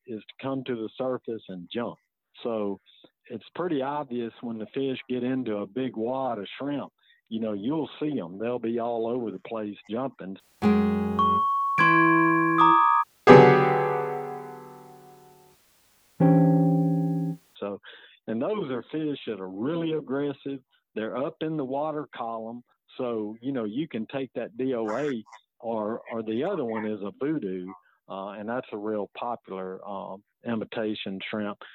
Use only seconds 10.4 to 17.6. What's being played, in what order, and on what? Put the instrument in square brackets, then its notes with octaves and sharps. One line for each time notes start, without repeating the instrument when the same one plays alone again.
[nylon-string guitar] F#2 G#3 G5
[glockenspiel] C#6
[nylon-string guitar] E3 E4 [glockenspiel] C6 G#6 D7
[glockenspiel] A#5 D6 D#6
[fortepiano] D3 F#3 B3 G4 G#4
[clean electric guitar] E3 C#4 D4 G4 C5 C#5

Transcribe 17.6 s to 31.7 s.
So, and those are fish that are really aggressive. They're up in the water column. So, you know, you can take that DOA or, or the other one is a Vudu. Uh, and that's a real popular um, imitation shrimp.